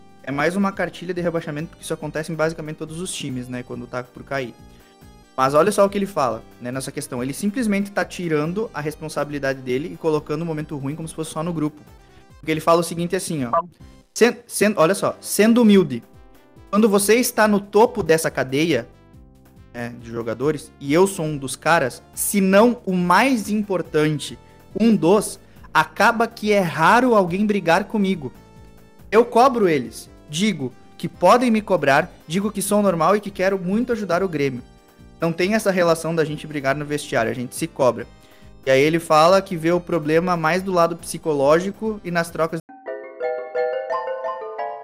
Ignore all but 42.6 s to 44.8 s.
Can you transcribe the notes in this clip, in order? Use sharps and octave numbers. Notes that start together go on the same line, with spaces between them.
C#4
F4 G#4 C5 E5
G4
B4 D#5 G5
G4
B4 D#5 G5
C5
E5 A5 C6
C5
E5 A5 C6
A4
D5 F5 G#5 B5